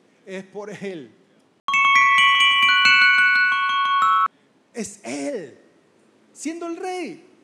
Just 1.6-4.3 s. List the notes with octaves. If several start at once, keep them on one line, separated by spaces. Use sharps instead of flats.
C#6
C#7 E7
C#6
B6 D7
C#6
C#6 D7 F#7
C#6
D7 F#7
C#6
D7 F#7
F#6
F#6 C#7 E7
F#6
F#6
F#6
C#6
C#6
C#6
E6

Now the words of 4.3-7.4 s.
Es Él. Siendo el rey,